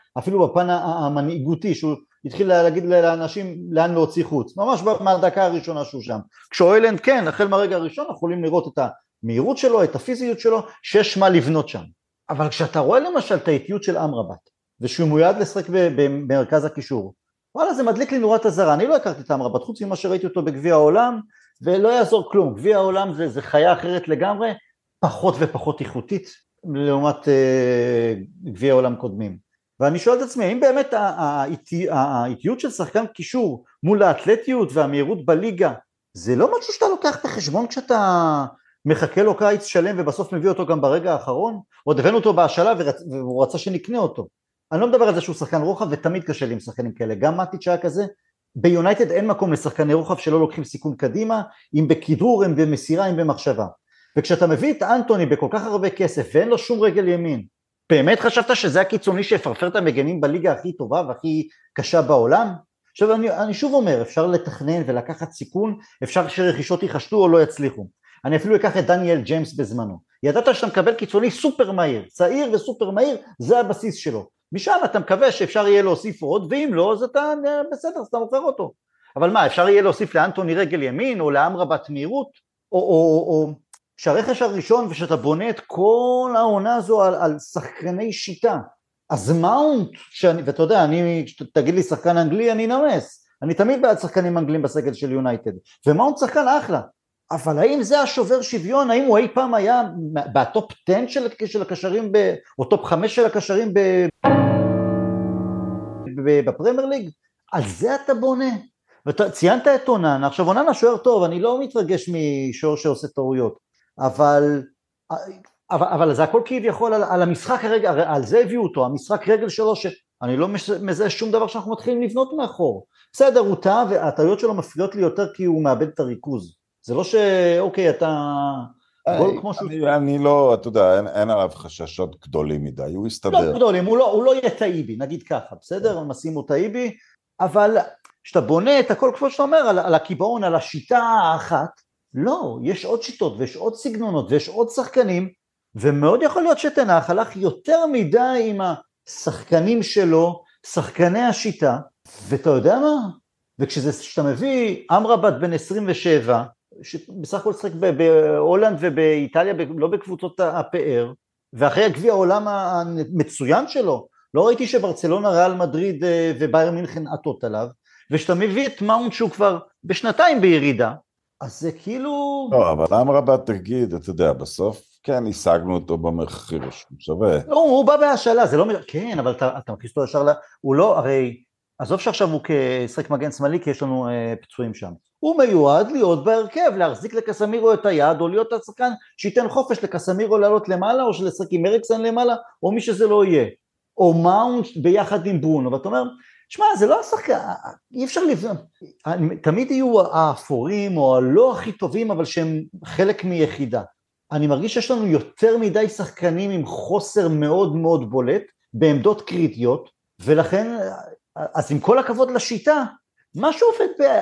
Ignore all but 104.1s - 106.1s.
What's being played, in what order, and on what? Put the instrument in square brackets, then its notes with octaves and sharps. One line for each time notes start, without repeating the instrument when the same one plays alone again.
[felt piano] B1 D#4 [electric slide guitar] F#2 D5 [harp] A2 [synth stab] C3 C#4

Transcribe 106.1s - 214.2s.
בפרמייר ליג? על זה אתה בונה. ואתה ציינת את אונן, עכשיו אונן השוער טוב, אני לא מתרגש משוער שעושה טעויות, אבל אבל, אבל זה הכל כביכול על, על המשחק הרגע, על זה הביאו אותו, המשחק רגל שלו, שאני לא מזהה שום דבר שאנחנו מתחילים לבנות מאחור. בסדר, הוא טעה והטעויות שלו מפריעות לי יותר כי הוא מאבד את הריכוז. זה לא שאוקיי, אתה... גול כמו שהוא... אני, אני לא, אתה יודע, אין, אין עליו חששות גדולים מדי, הוא יסתדר. לא גדולים, הוא לא, הוא לא יהיה טאיבי, נגיד ככה, בסדר? הם עשימו טאיבי, אבל כשאתה בונה את הכל, כמו שאתה אומר, על, על הקיבעון, על השיטה האחת, לא, יש עוד שיטות ויש עוד סגנונות ויש עוד שחקנים ומאוד יכול להיות שתנח הלך יותר מדי עם השחקנים שלו, שחקני השיטה, ואתה יודע מה? וכשאתה מביא אמרבת בן 27, שבסך הכל שחק בהולנד ובאיטליה, לא בקבוצות הפאר, ואחרי הגביע העולם המצוין שלו, לא ראיתי שברצלונה, ריאל מדריד אה, ובייר מינכן עטות עליו, וכשאתה מביא את מאונט שהוא כבר בשנתיים בירידה, אז זה כאילו... לא, אבל אמרבת תגיד, אתה יודע, בסוף כן, השגנו אותו במחיר שהוא שווה. לא, הוא בא בהשאלה, זה לא... כן, אבל אתה, אתה מכניס אותו ישר ל... הוא לא, הרי... עזוב שעכשיו הוא כשחק מגן שמאלי, כי יש לנו אה, פצועים שם. הוא מיועד להיות בהרכב, להחזיק לקסמירו את היד, או להיות השחקן שייתן חופש לקסמירו לעלות למעלה, או שלשחק עם אריקסון למעלה, או מי שזה לא יהיה. או מאונט ביחד עם ברונו, ואתה אומר, שמע, זה לא השחקן, אי אפשר לבנות, תמיד יהיו האפורים או הלא הכי טובים, אבל שהם חלק מיחידה. אני מרגיש שיש לנו יותר מדי שחקנים עם חוסר מאוד מאוד בולט בעמדות קריטיות, ולכן, אז עם כל הכבוד לשיטה, מה שעובד